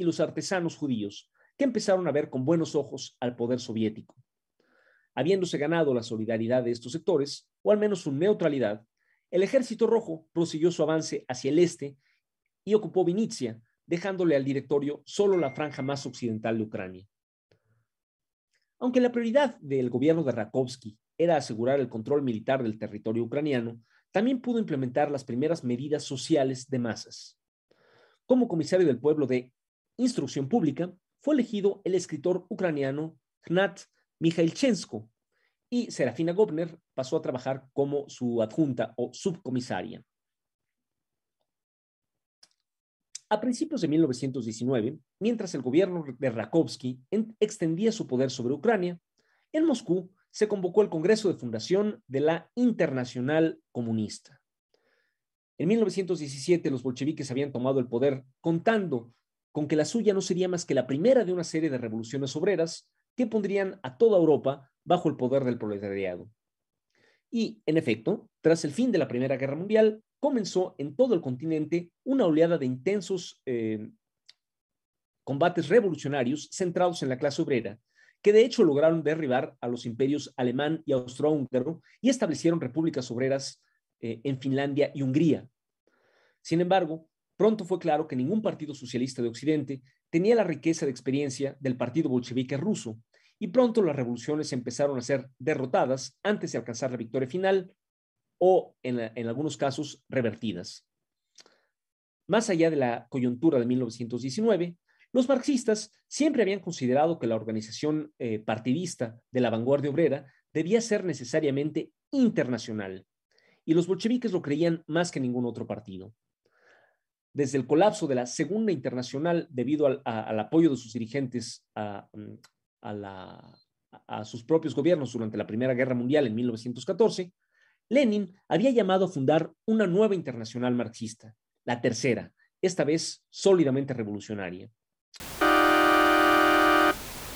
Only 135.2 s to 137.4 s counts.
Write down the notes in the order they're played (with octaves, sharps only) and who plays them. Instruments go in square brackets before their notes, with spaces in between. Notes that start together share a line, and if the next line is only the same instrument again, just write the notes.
[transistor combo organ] D#4 F4 G4 D5 F#5